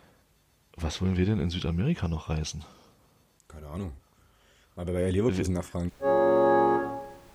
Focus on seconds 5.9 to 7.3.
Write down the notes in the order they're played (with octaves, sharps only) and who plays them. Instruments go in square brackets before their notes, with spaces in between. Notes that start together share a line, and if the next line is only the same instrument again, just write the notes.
[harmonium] A#2 F#3 C#4 G#4 C#5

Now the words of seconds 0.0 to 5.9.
was wollen wir denn in Südamerika noch reißen? Keine Ahnung. Mal bei Leverkusen nachfragen.